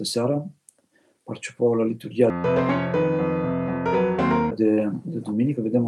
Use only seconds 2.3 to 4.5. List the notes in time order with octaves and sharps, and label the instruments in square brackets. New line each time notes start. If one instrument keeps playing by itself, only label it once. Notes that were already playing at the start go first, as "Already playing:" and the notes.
Already playing: [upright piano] F2
C3 B4
C4 C5
F2 C#4 C#5
D#3 B4
F2
C3
F2
A#4
F#3 B4
D#2 C4 C5
A#4